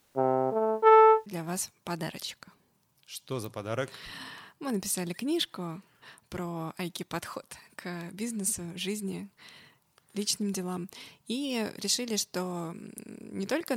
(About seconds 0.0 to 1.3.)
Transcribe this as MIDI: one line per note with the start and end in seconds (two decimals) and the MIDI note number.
0.16 0.50 48
0.52 0.75 57
0.83 1.14 69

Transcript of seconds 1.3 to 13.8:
для вас подарочек. Что за подарок? Мы написали книжку про айки-подход к бизнесу, жизни, личным делам. И решили, что не только